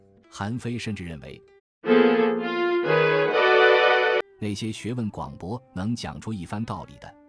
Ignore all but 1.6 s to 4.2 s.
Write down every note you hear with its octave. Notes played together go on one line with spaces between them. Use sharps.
F3 A#3 B3 G#4 A4
F4
D#3 G#4 B4 C#5
F#4 A4 B4 D5 D#5 F#5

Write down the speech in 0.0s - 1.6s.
韩非甚至认为，